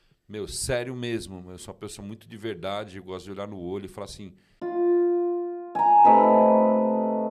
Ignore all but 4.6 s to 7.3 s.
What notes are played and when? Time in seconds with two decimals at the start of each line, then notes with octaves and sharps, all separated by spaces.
4.61 F4
5.75 G#5 A#5
6.04 C3 A3 D#4 B4